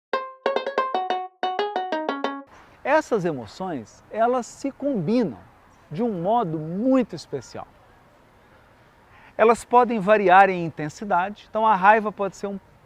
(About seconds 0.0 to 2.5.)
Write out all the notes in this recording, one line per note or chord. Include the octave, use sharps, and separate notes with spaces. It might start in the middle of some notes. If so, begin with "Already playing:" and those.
C5
C#5
C5
C#5
C5
F#4
F#4
F#4
G#4
F#4
D#4
C#4
C#4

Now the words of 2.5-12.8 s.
Essas emoções, elas se combinam de um modo muito especial. Elas podem variar em intensidade, então a raiva pode ser um